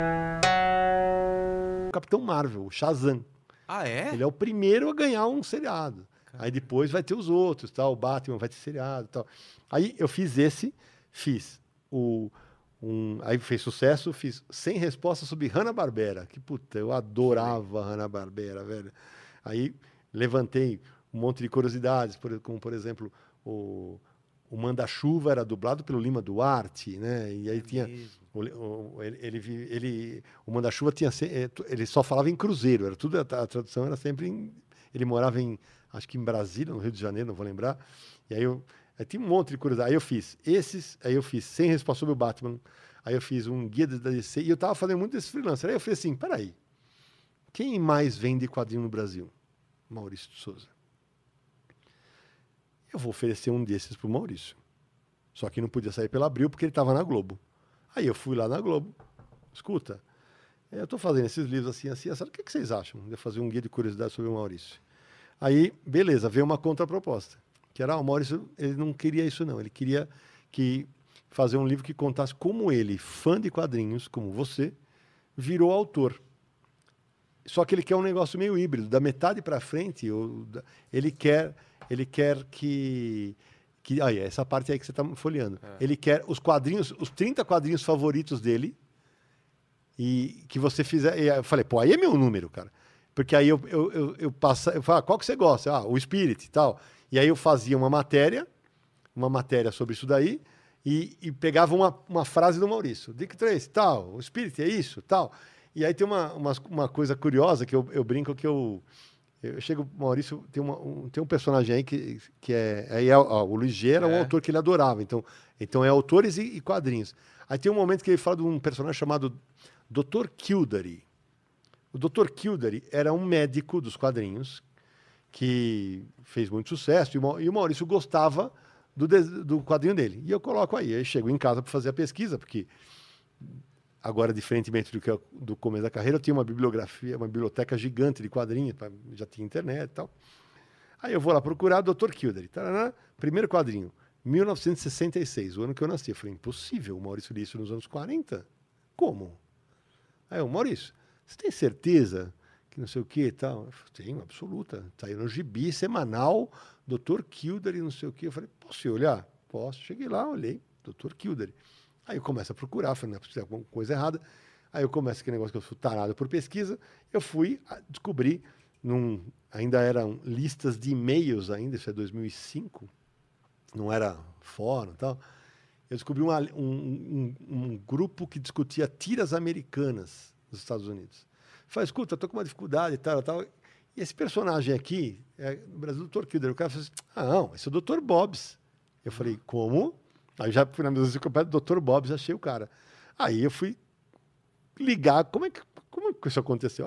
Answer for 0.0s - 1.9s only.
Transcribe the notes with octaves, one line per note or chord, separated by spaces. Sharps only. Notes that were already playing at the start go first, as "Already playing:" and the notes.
Already playing: E3
F#3